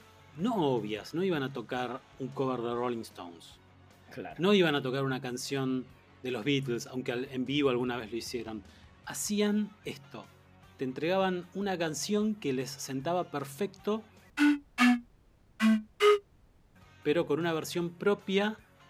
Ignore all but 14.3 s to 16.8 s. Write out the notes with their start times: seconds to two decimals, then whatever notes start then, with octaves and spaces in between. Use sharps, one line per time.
14.38 D4
14.79 B3
15.61 A3
16.01 G#4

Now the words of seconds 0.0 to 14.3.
no obvias, no iban a tocar un cover de Rolling Stones. Claro. No iban a tocar una canción de los Beatles, aunque en vivo alguna vez lo hicieron. Hacían esto. Te entregaban una canción que les sentaba perfecto,